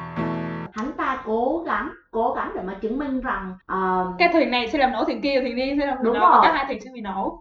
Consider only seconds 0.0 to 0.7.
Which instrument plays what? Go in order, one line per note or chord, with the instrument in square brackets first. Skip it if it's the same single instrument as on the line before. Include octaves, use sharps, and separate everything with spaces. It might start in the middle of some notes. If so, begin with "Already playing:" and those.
Already playing: [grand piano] E2 B2 C#6
E2 B2 A3 E4